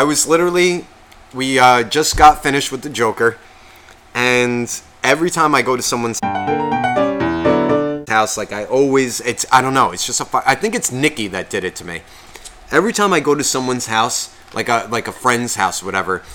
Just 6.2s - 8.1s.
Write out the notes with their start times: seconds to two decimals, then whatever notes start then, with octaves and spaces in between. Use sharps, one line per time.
6.23 G2 G5
6.35 F#5
6.47 D3 A#3 G5
6.60 A#5
6.71 B2 G5
6.84 F#5
6.96 G3 C#4 D5
7.20 E2
7.45 D3 F#3 B3 E4 D5
7.69 D3 D5